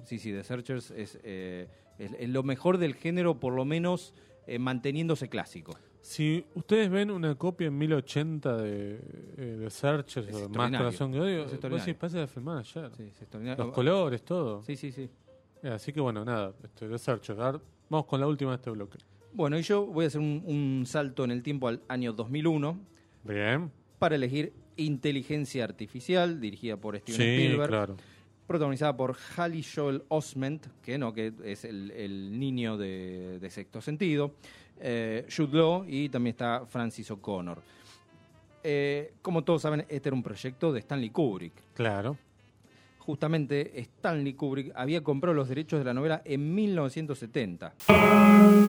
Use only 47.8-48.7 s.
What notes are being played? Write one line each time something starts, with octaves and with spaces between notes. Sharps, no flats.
F#3 G#3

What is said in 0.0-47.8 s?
sí, sí, The Searchers es, eh, es- es lo mejor del género, por lo menos eh, manteniéndose clásico. Si ustedes ven una copia en 1080 de, eh, de Searchers Es o Más. Corazón que Odio, vos decís, de filmar ayer. Sí, es. Los colores, todo. Sí, sí, sí. Eh, Así que bueno, nada, este, de Searchers. A ver, vamos con la última de este bloque. Bueno, y yo voy a hacer un, un salto en el tiempo al año 2001 Bien. para elegir Inteligencia Artificial, dirigida por Steven Sí, Spielberg, claro. protagonizada por Hallie Joel Osment, que no, que es el, el niño de, de sexto sentido, eh, Jude Law y también está Francis O'Connor. Eh, como todos saben, este era un proyecto de Stanley Kubrick. Claro. Justamente Stanley Kubrick había comprado los derechos de la novela en 1970.